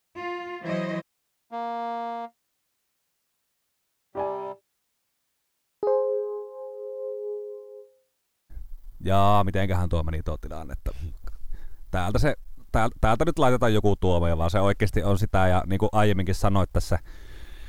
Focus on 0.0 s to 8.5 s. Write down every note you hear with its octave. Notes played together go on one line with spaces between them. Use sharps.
F4
E3 F#3 E4 C5 C#5 D#5
A#3
C3 G3 G4 D5 G#5
G#4 C5